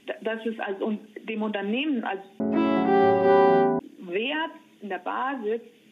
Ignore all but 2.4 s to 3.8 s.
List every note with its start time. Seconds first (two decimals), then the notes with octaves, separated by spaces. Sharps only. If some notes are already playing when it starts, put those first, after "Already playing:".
Already playing: F#2 A2 C#3 F#3
2.53 C#4 E4
2.76 F#3
2.88 G4
3.00 A2
3.24 B3 G4
3.47 E3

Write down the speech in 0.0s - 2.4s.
dass es als, dem Unternehmen als